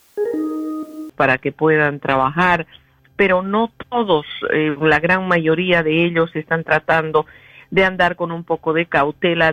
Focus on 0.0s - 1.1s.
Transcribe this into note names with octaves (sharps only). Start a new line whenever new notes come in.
G#4
A#4
D#4